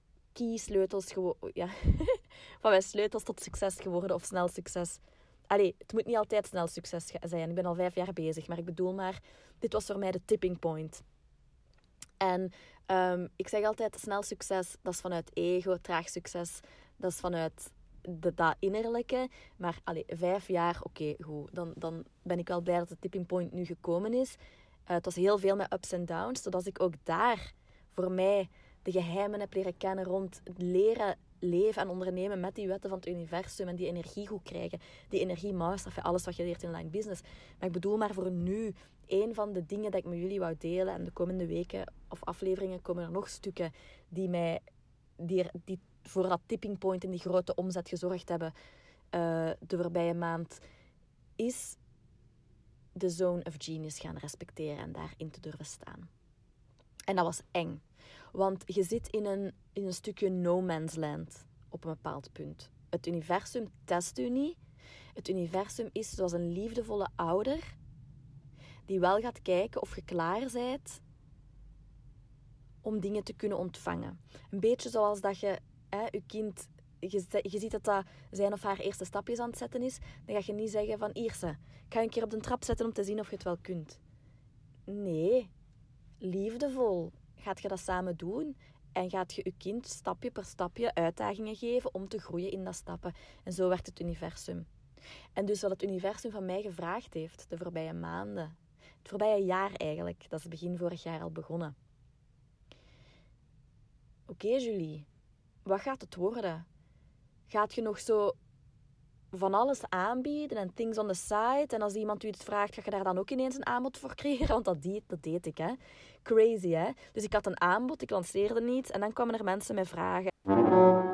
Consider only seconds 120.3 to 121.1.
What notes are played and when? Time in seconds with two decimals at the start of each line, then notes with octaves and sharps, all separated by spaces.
120.47 G2
120.55 A#2
120.62 A2
120.70 F#3